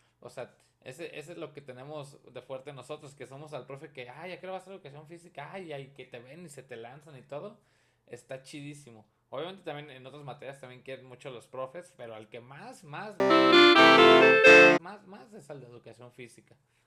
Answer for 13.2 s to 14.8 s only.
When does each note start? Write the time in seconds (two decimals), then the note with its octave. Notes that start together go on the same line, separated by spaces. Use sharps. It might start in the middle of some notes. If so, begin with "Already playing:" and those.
Already playing: C3 G3
13.30 C4 E4
13.52 D4 F4
13.75 C3 E3 A3 E4 G4
13.98 F4 A4
14.22 A4 C5
14.44 D3 F3 A3 A4 C5